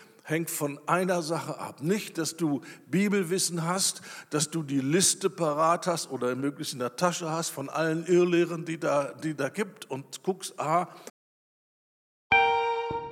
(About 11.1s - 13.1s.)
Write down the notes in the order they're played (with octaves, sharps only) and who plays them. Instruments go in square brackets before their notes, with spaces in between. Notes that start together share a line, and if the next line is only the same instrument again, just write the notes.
[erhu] A#4 [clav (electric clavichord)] G5